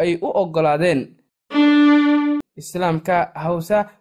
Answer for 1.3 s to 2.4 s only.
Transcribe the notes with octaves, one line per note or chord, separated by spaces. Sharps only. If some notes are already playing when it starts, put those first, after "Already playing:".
D4